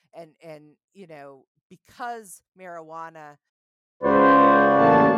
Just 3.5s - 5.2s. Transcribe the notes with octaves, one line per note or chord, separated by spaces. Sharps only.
C#2 C#3 F#4 B4 C5 D5
A1 A#3 A5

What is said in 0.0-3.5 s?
and and you know because marijuana